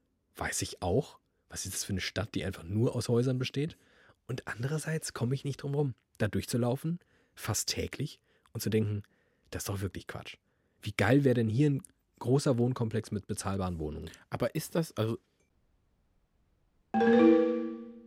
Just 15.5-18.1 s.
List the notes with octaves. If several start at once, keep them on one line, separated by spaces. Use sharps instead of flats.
A3
A#4
A#3
B4
E4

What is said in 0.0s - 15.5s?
weiß ich auch. Was ist das für eine Stadt, die einfach nur aus Häusern besteht? Und andererseits komme ich nicht drum rum, da durchzulaufen, fast täglich, und zu denken, das ist doch wirklich Quatsch. Wie geil wäre denn hier ein großer Wohnkomplex mit bezahlbaren Wohnungen? Aber ist das, also